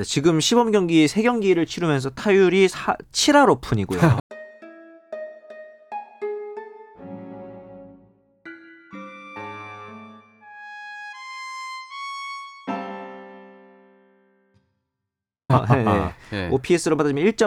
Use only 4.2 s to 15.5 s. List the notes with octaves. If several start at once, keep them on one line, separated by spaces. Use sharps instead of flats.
D#5
E4
D#5
D#5
G#5
G#4
A4
A1 G#2 F#3 G3 C#4
E4 F6 F#6 B6
G3 D4 C5 D6
G#2 C#5 G#5 A5 A#6
A3
G#5
C6
C#6
G3 C4 F5 A5 E6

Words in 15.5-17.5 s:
네. 예. OPS로 받으면